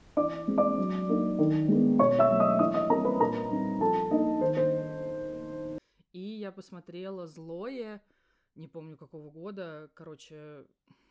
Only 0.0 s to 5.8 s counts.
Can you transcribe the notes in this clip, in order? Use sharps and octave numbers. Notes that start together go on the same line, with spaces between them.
E3 D5 D6
G#3 C4
D5 D6
F#3
A#3 D#4
D#3
G#3 B3
B2 C#5 C#6
E5 E6
F#3 A3
D#5 D#6
E3 D#5 D#6
D#5 D#6
G3 C4 A#4 A#5
B4 B5
A#2 A#4 A#5
G3 C4 D#4
F3 A4 A5
A#3 D#4 D#5
D#3 C5
C5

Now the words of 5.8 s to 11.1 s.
И я посмотрела Злое, не помню какого года, короче,